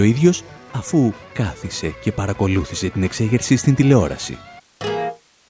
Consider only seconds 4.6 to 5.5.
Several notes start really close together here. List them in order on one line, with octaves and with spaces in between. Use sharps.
E3 G#4 A#3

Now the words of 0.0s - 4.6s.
ίδιος αφού κάθισε και παρακολούθησε την εξέγερση στην τηλεόραση